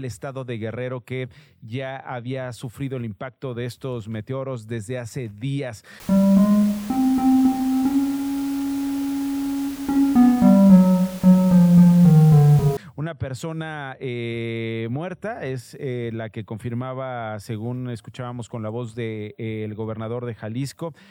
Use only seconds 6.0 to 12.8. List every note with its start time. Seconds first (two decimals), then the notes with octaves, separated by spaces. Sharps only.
6.09 G3
6.37 G#3
6.90 C4
7.18 C4
7.45 C4
7.85 C#4
9.89 C#4
10.15 B3
10.42 G3
10.70 F#3
11.23 F#3
11.51 F3
11.77 F3
12.05 D#3
12.32 D3
12.59 C#3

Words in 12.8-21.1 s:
Una persona eh, muerta es eh, la que confirmaba, según escuchábamos con la voz del de, eh, gobernador de Jalisco,